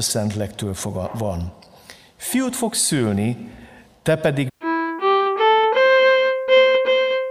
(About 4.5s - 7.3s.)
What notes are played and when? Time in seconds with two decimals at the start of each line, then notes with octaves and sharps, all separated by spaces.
4.62 E4
5.00 G4
5.38 A4
5.74 C5
6.49 C5
6.86 C5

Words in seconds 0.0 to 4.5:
Szentlegtől van. Fiút fog szülni, te pedig